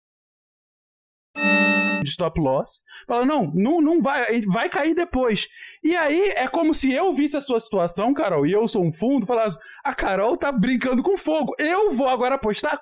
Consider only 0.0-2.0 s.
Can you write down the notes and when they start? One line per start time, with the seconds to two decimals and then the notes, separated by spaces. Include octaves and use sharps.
1.38 G3 G#3 D4 E6 A#6